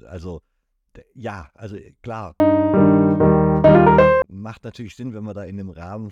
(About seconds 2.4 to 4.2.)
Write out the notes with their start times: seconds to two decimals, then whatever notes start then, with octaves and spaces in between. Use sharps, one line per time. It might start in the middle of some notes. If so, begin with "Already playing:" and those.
Already playing: G2 D#4
2.74 G2 D#3 G3
3.19 D#2 D#3 G3
3.64 D#2 D#3 G3 D#4
3.75 F4
3.86 A#4
3.98 C5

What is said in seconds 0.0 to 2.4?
also ja, also klar,